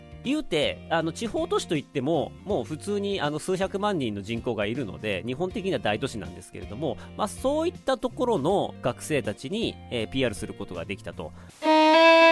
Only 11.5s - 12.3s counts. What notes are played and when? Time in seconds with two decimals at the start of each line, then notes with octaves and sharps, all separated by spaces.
11.64 D#4
11.94 E4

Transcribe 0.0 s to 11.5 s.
言うて、あの、地方都市といっても、もう普通にあの、数百万人の人口がいるので、日本的には大都市なんですけれども、まあ、そういったところの学生たちに、えー PR することができたと。